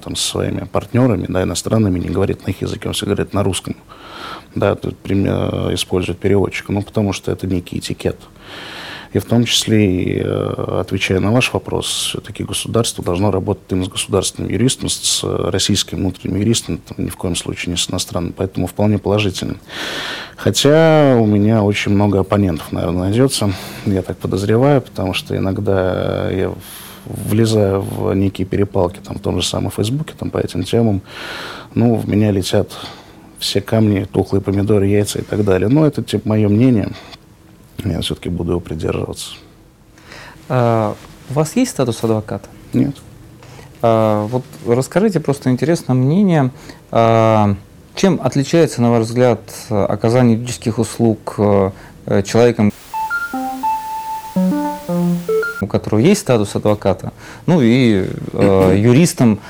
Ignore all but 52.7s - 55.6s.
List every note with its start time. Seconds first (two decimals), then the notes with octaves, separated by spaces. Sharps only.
52.94 A5
53.10 F6
53.34 C4
53.63 A5
54.36 F#3
54.51 D4
54.64 D4
54.89 F3
55.29 A4
55.43 F6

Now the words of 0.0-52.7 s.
там со своими партнерами, да, иностранными не говорит на их языке, он все говорит на русском да, используют переводчика, ну, потому что это некий этикет. И в том числе, э, отвечая на ваш вопрос, все-таки государство должно работать именно с государственным юристом, с российским внутренним юристом, там, ни в коем случае не с иностранным, поэтому вполне положительно. Хотя у меня очень много оппонентов, наверное, найдется, я так подозреваю, потому что иногда я влезаю в некие перепалки, там, в том же самом Фейсбуке, там, по этим темам, ну, в меня летят все камни, тухлые помидоры, яйца и так далее. Но это типа мое мнение. Я все-таки буду его придерживаться. А, у вас есть статус адвоката? Нет. А, вот расскажите просто интересное мнение. А, чем отличается, на ваш взгляд, оказание юридических услуг э, человеком,